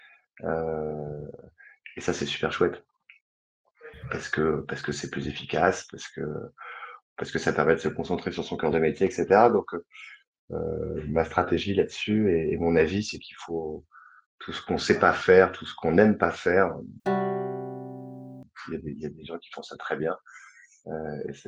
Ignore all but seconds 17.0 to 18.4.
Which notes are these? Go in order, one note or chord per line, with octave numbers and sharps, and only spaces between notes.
C3 G3 F#4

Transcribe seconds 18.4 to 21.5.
Il y, a des, gens qui font ça très bien. Euh,